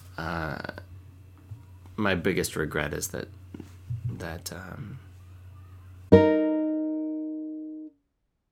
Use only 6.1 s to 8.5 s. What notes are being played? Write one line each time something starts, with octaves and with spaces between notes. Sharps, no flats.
D#4 A#4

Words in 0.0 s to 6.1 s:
Uh, my biggest regret is that that um,